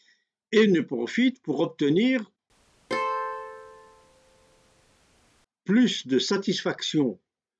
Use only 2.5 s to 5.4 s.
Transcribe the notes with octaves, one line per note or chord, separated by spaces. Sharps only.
A4 C5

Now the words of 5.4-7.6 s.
plus de satisfaction